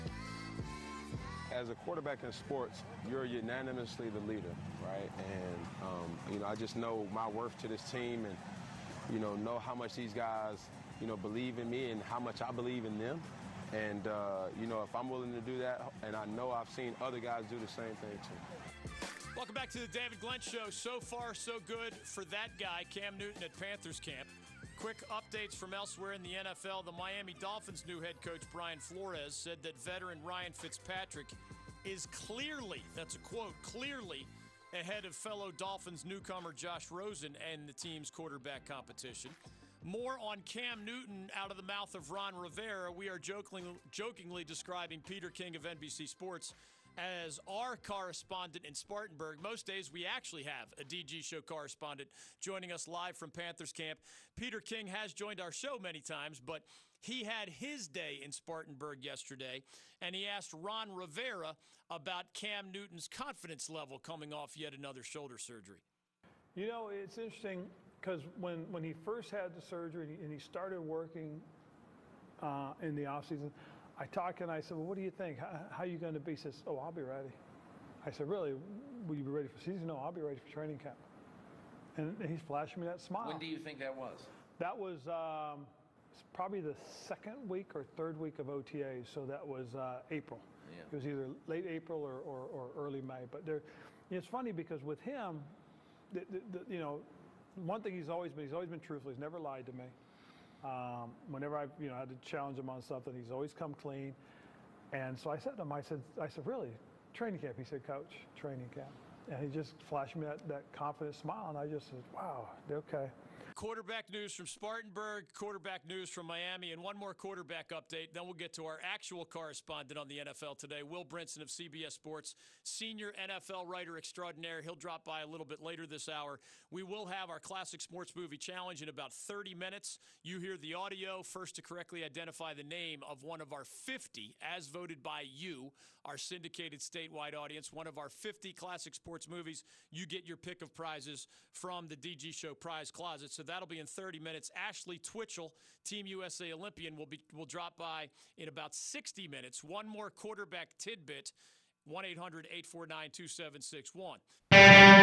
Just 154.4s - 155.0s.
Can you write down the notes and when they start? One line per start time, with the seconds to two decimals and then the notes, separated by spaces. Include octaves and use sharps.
154.52 G3
154.71 G3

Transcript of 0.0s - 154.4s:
As a quarterback in sports, you're unanimously the leader, right? And, um, you know, I just know my worth to this team and, you know, know how much these guys, you know, believe in me and how much I believe in them. And, uh, you know, if I'm willing to do that, and I know I've seen other guys do the same thing too. Welcome back to the David Glenn Show. So far, so good for that guy, Cam Newton at Panthers camp. Quick updates from elsewhere in the NFL. The Miami Dolphins' new head coach, Brian Flores, said that veteran Ryan Fitzpatrick is clearly, that's a quote, clearly ahead of fellow Dolphins newcomer Josh Rosen and the team's quarterback competition. More on Cam Newton out of the mouth of Ron Rivera. We are jokingly, jokingly describing Peter King of NBC Sports as our correspondent in Spartanburg. Most days we actually have a DG show correspondent joining us live from Panthers camp. Peter King has joined our show many times, but he had his day in Spartanburg yesterday, and he asked Ron Rivera about Cam Newton's confidence level coming off yet another shoulder surgery. You know, it's interesting because when, when he first had the surgery and he started working uh, in the offseason, I talked and I said, Well, what do you think? How, how are you going to be? He says, Oh, I'll be ready. I said, Really? Will you be ready for season? No, I'll be ready for training camp. And he's flashing me that smile. When do you think that was? That was um, probably the second week or third week of OTAs, so that was uh, April. Yeah. It was either late April or, or, or early May. But there, it's funny because with him, the, the, the, you know, one thing he's always been, he's always been truthful. He's never lied to me. Um, whenever I, you know, had to challenge him on something, he's always come clean. And so I said to him, I said, I said, really, training camp? He said, Coach, training camp. And he just flashed me that, that confident smile, and I just said, wow, okay. Quarterback news from Spartanburg, quarterback news from Miami, and one more quarterback update. Then we'll get to our actual correspondent on the NFL today, Will Brinson of CBS Sports, senior NFL writer extraordinaire. He'll drop by a little bit later this hour. We will have our classic sports movie challenge in about 30 minutes. You hear the audio first to correctly identify the name of one of our 50, as voted by you, our syndicated statewide audience, one of our 50 classic sports movies. You get your pick of prizes from the DG Show prize closet. So that'll be in 30 minutes. Ashley Twichell, Team USA Olympian, will be will drop by in about 60 minutes. One more quarterback tidbit. 1 800 849 2761.